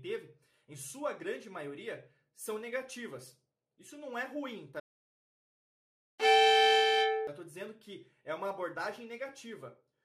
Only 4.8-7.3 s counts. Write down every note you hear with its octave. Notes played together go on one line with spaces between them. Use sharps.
A4 G5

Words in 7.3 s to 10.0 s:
Eu estou dizendo que é uma abordagem negativa.